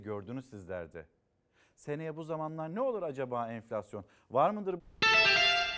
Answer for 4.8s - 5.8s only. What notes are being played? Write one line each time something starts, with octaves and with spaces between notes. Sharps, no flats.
A4
E5
G4
F5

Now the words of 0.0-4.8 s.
gördünüz sizler de. Seneye bu zamanlar ne olur acaba enflasyon? Var mıdır